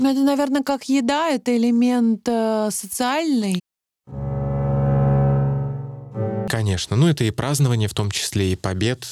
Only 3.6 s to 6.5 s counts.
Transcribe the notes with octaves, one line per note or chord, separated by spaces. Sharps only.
C#2 A#2
A2 G3